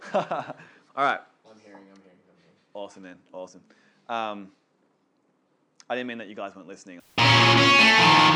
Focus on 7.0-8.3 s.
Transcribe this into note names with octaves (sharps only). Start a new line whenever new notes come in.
A#2 C#4
C#4
A3
D#3 F3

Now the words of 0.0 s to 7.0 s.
All right. I'm hearing, I'm hearing, I'm hearing. Awesome, man. Awesome. Um, I didn't mean that you guys weren't listening.